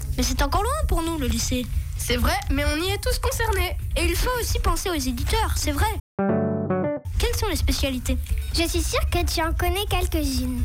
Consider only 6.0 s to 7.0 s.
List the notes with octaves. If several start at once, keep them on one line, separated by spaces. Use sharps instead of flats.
G3
G2 D3 F#3 A3
F#3
D4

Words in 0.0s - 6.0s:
Mais c'est encore loin pour nous, le lycée. C'est vrai, mais on y est tous concernés. Et il faut aussi penser aux éditeurs, c'est vrai.